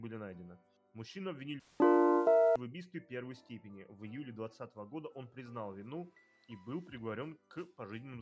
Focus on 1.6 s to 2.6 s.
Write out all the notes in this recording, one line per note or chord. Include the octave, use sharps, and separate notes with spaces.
D4 F4 A#4
A#4 E5